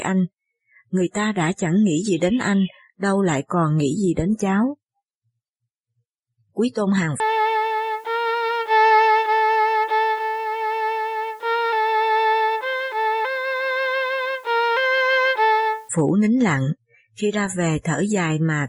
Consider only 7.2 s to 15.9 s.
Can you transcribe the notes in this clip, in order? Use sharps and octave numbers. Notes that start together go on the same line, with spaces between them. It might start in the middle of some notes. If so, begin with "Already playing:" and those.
Already playing: A4
A#4
A4
A4
A4
A4
A#4
A4
C5
A4
C5
A#4
C5
A4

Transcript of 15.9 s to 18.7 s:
phủ nín lặng, khi ra về thở dài mà